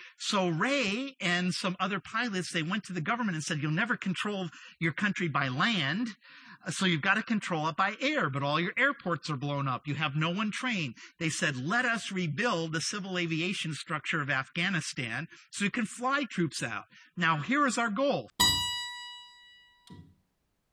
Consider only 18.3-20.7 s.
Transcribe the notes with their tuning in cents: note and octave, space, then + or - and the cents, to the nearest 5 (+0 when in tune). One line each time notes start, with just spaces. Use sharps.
B5 -25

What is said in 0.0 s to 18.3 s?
So Ray and some other pilots, they went to the government and said, you'll never control your country by land. So you've got to control it by air, but all your airports are blown up. You have no one trained. They said, let us rebuild the civil aviation structure of Afghanistan so you can fly troops out. Now here is our goal.